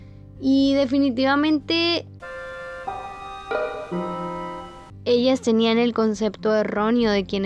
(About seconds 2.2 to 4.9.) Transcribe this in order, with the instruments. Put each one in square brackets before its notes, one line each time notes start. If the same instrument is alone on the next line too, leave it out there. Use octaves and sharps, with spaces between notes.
[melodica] C5 D5 F5
[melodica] G4 D#6 [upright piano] G5
[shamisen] A#4 B4 D#5
[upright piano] F3 [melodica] C4 D#4 B5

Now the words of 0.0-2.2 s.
y definitivamente